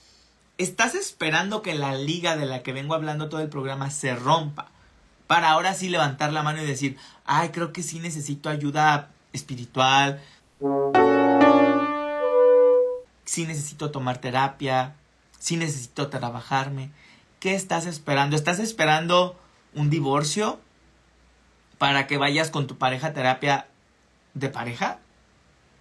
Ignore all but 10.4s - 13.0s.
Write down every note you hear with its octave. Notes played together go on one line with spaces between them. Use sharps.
C#3
A#2 C#4 F#4 A4
D4
B4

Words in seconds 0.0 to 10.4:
¿Estás esperando que la liga de la que vengo hablando todo el programa se rompa? Para ahora sí levantar la mano y decir, ay, creo que sí necesito ayuda espiritual,